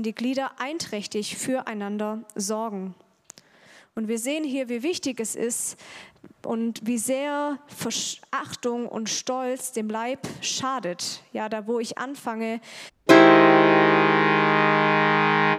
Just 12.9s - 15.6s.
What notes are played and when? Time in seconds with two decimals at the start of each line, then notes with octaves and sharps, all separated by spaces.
13.09 D#3 G#3 E4 G4 C5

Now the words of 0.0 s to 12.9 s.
die Glieder einträchtig füreinander sorgen. Und wir sehen hier, wie wichtig es ist und wie sehr Verachtung und Stolz dem Leib schadet. Ja, da wo ich anfange,